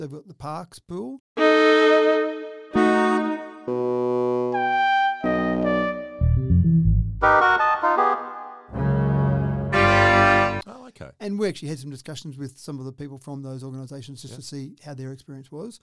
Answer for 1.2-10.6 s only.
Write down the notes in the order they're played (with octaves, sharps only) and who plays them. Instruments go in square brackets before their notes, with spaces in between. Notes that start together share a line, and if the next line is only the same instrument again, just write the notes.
[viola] D#4 A4
[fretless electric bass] A3 [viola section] D#4 [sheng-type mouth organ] F#4
[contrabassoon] B2
[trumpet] G5
[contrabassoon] B1 [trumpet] D#5
[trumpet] D5
[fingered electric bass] D#1
C3
F2
E3
G#1
[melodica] D#4 G4 A#4 B4
F#4 A#4 F#5 C#6
D#5 A5
D#4 F4
B3 G4 G#4
[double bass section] C#2 F#2 C#3
[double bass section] G1 [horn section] G3 F4